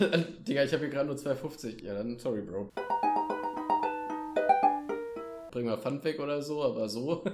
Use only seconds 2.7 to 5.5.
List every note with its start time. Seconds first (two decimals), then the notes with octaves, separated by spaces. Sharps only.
2.77 B4 B5
2.90 A#5
3.03 D#4 G#5
3.16 A#5
3.30 B4 B5
3.43 A#5
3.56 D#4 B5
3.70 A#5
3.83 B4 A5
4.10 D#4
4.36 B4 D#5
4.49 G5
4.63 D4 G#5
4.89 A#4
5.16 E4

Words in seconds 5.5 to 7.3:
Bring mal Pfand weg oder so, aber so.